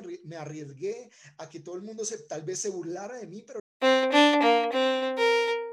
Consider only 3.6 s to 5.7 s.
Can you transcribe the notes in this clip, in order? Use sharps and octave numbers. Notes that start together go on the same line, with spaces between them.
C4
D4
A#3
C4
A#4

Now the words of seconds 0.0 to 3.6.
me arriesgué a que todo el mundo se, tal vez se burlara de mí, pero